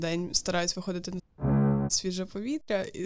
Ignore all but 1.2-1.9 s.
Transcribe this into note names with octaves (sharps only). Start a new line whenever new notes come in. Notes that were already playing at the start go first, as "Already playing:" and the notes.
C#2